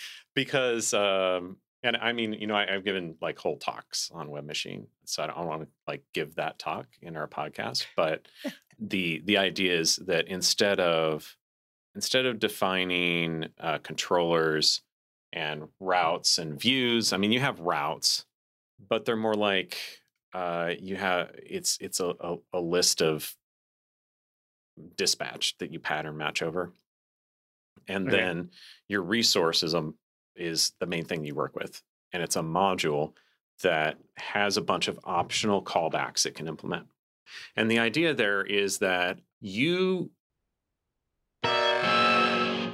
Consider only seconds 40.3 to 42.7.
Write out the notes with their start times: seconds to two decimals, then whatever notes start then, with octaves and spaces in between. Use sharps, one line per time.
41.44 B2 A#4 D5 E5
41.84 A#2 F#3 G#4 C5 E6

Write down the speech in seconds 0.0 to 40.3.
because um, and I mean, you know, I, have given like whole talks on Webmachine, so I don't want to like give that talk in our podcast. But the the idea is that instead of instead of defining uh, controllers and routes and views, I mean, you have routes, but they're more like uh, you have it's it's a, a, a list of dispatch that you pattern match over, and okay. then your resource is a is the main thing you work with, and it's a module that has a bunch of optional callbacks it can implement. And the idea there is that you